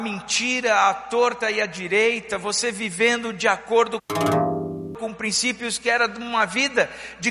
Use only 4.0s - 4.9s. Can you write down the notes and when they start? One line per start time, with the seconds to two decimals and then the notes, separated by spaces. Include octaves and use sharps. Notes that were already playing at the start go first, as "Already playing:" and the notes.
4.10 G#2
4.15 E3
4.21 G2
4.26 A#2
4.32 E2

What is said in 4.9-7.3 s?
com princípios que era de uma vida de